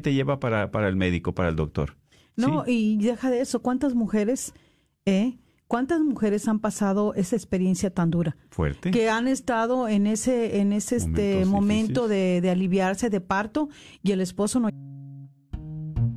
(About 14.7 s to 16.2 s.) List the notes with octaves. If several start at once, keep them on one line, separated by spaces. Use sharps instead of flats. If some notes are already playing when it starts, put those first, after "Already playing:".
Already playing: C#3
D#3
A#2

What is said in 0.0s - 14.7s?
te lleva para, para el médico, para el doctor. No, y deja de eso, ¿cuántas mujeres, eh, cuántas mujeres han pasado esa experiencia tan dura? Fuerte. Que han estado en ese, en ese este momento de, de, aliviarse de parto y el esposo no